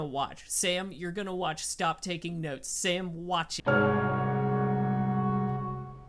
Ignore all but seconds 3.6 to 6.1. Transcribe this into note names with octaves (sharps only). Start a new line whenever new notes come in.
C2 G#2 F#4 C#5 F6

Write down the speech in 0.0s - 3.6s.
to watch. Sam, you're gonna watch. Stop taking notes. Sam, watch